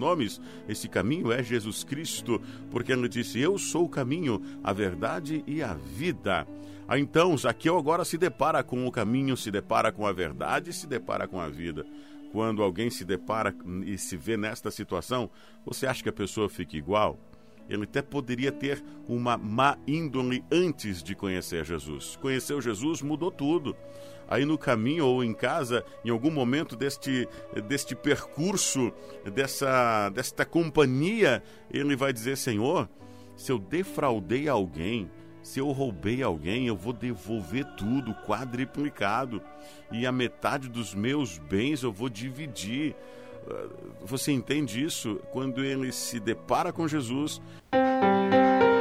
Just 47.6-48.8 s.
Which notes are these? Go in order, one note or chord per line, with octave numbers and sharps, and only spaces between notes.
C4
G3
C4
A#4